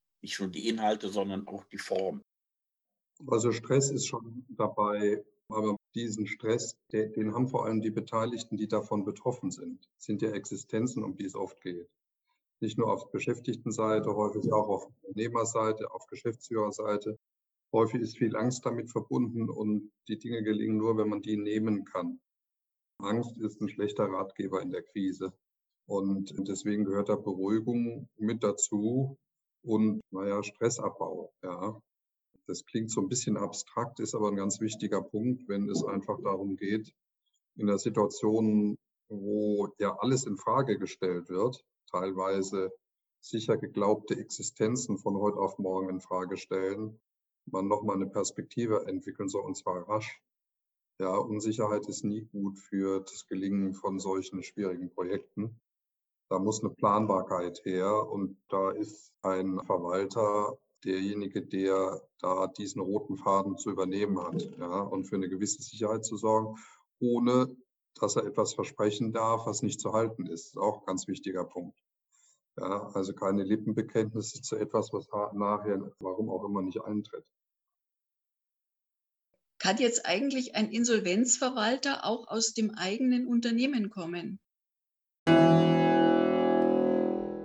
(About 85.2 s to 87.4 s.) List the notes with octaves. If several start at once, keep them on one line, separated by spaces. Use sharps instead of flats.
E1 E3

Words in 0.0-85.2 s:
Nicht nur die Inhalte, sondern auch die Form. Also Stress ist schon dabei, aber diesen Stress, den, haben vor allem die Beteiligten, die davon betroffen sind. Sind ja Existenzen, um die es oft geht. Nicht nur auf Beschäftigtenseite, häufig auch auf Unternehmerseite, auf Geschäftsführerseite. Häufig ist viel Angst damit verbunden und die Dinge gelingen nur, wenn man die nehmen kann. Angst ist ein schlechter Ratgeber in der Krise. Und deswegen gehört da Beruhigung mit dazu und, naja, Stressabbau, ja. Das klingt so ein bisschen abstrakt, ist aber ein ganz wichtiger Punkt, wenn es einfach darum geht, in der Situation, wo ja alles in Frage gestellt wird, teilweise sicher geglaubte Existenzen von heute auf morgen in Frage stellen, man nochmal eine Perspektive entwickeln soll, und zwar rasch. Ja, Unsicherheit ist nie gut für das Gelingen von solchen schwierigen Projekten. Da muss eine Planbarkeit her und da ist ein Verwalter derjenige, der da diesen roten Faden zu übernehmen hat, ja, und für eine gewisse Sicherheit zu sorgen, ohne dass er etwas versprechen darf, was nicht zu halten ist. Ist auch ein ganz wichtiger Punkt. Ja, also keine Lippenbekenntnisse zu etwas, was nachher, warum auch immer, nicht eintritt. Kann jetzt eigentlich ein Insolvenzverwalter auch aus dem eigenen Unternehmen kommen?